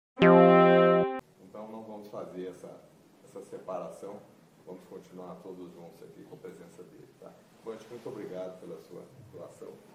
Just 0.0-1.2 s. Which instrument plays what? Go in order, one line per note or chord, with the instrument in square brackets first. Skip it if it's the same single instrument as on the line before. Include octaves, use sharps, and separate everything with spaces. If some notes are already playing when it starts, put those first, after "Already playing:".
[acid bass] F3 [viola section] C4 [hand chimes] G4 [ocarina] D#5